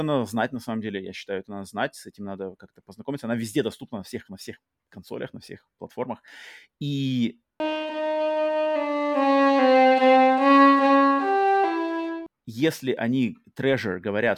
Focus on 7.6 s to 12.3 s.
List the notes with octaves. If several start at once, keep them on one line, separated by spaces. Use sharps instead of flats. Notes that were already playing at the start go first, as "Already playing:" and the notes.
Already playing: D#4
D#4
D4
C#4
C4
C4
C#4
C#4
G4
E4